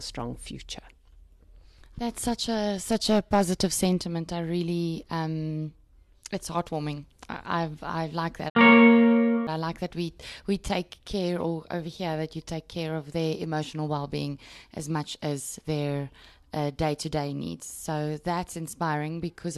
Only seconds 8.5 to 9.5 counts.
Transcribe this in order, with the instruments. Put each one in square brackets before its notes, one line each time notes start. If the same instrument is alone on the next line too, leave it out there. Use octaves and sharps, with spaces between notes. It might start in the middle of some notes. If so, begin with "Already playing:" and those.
[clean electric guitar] A#3 A#4 C#5